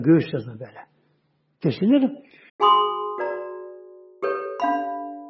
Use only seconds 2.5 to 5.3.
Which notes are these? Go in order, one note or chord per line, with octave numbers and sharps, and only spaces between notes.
F#4 G#4 G#5 B5 C6 D#6
F#4 B4 D5 A#5
G4 A4 B4 C#5
D4 F5 B5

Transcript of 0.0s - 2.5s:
göğüs yazına böyle. Kesilir.